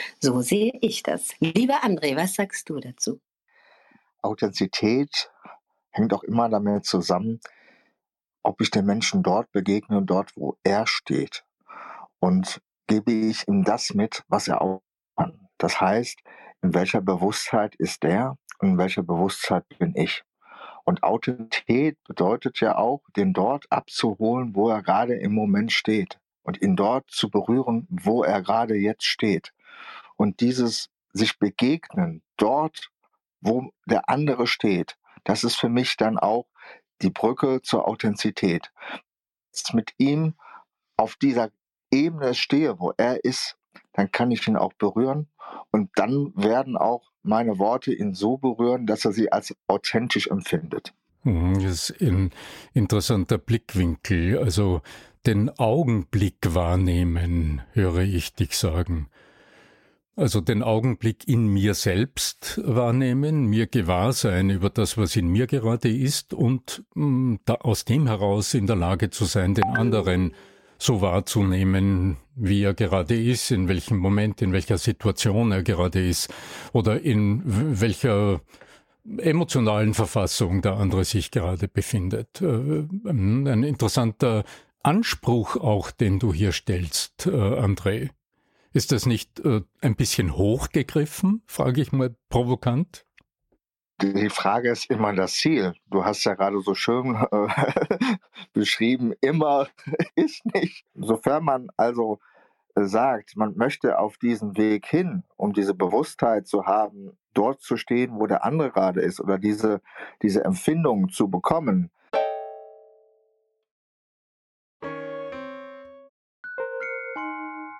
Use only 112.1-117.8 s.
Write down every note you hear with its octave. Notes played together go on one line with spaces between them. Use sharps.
A4 C#5 D#5 E5 G5
D#3 C#4 C#5
C4
F#6
A#4 C5
F6 C7 C#7
D#4 G#5 C6 C#7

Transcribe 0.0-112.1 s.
So sehe ich das. Lieber André, was sagst du dazu? Authentizität hängt auch immer damit zusammen, ob ich den Menschen dort begegne, dort, wo er steht. Und gebe ich ihm das mit, was er auch kann. Das heißt, in welcher Bewusstheit ist der und in welcher Bewusstheit bin ich. Und Authentität bedeutet ja auch, den dort abzuholen, wo er gerade im Moment steht und ihn dort zu berühren, wo er gerade jetzt steht. Und dieses sich begegnen dort, wo der andere steht, das ist für mich dann auch die Brücke zur Authentizität. Mit ihm auf dieser Ebene stehe, wo er ist, dann kann ich ihn auch berühren und dann werden auch meine Worte ihn so berühren, dass er sie als authentisch empfindet. Mhm, das ist ein interessanter Blickwinkel. Also den Augenblick wahrnehmen, höre ich dich sagen. Also den Augenblick in mir selbst wahrnehmen, mir gewahr sein über das, was in mir gerade ist und mh, mm, aus dem heraus in der Lage zu sein, den anderen so wahrzunehmen, wie er gerade ist, in welchem Moment, in welcher Situation er gerade ist oder in welcher emotionalen Verfassung der andere sich gerade befindet. Äh, ein interessanter Anspruch auch, den du hier stellst, äh, André. Ist das nicht äh, ein bisschen hochgegriffen, frage ich mal provokant? Die Frage ist immer das Ziel. Du hast ja gerade so schön äh, beschrieben, immer ist nicht. Sofern man also sagt, man möchte auf diesen Weg hin, um diese Bewusstheit zu haben, dort zu stehen, wo der andere gerade ist oder diese, diese Empfindung zu bekommen,